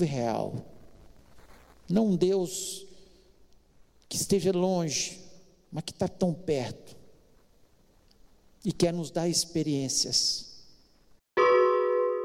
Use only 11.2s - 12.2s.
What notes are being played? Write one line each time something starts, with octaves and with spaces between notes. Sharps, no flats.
F#4 G#4 B4 C6 D#6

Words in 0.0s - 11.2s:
e real. Não um Deus que esteja longe, mas que está tão perto e quer nos dar experiências